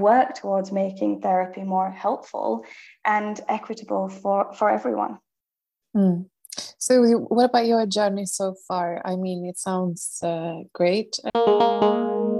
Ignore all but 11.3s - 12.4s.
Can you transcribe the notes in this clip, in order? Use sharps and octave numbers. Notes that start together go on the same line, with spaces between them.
A#3
G#3
A#3
G#3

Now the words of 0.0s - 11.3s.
work towards making therapy more helpful and equitable for, for everyone. Mm. So, what about your journey so far? I mean, it sounds uh, great.